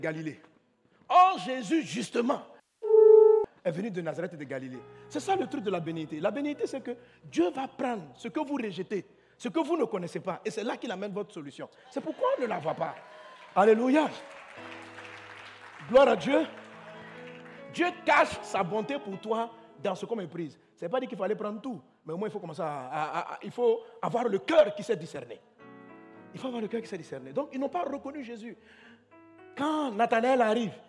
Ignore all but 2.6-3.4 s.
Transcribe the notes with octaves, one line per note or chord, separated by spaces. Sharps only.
G#4 A4